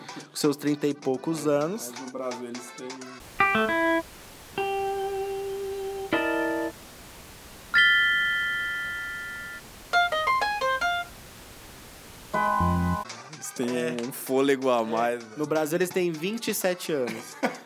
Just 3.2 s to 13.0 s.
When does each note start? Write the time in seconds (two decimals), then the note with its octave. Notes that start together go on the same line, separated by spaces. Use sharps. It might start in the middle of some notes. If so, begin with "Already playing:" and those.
3.40 G4
3.55 A3
3.69 E4
4.58 G4
6.13 E4 A#4 D5 D#5 A5
7.74 F6 A6 B6 G7
9.93 F5
10.12 D#5
10.27 C6
10.41 G#5
10.61 C5
10.81 F5
12.33 G#3 B4 G5
12.60 F2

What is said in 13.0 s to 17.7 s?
eles têm um fôlego a mais. né? No Brasil eles têm 27 anos.